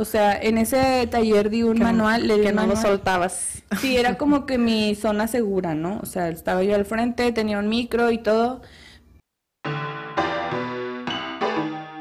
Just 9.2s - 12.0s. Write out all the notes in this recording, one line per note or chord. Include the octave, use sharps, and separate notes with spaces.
A1 D3
F1 E2 F4 G4 D5 G6
B2 B3
C2 F#7
A3 G4 G#4 B4 D5
D#3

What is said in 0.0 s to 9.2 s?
o sea, en ese taller di un manual, le que no lo soltabas. Sí, era como que mi zona segura, ¿no? O sea, estaba yo al frente, tenía un micro y todo.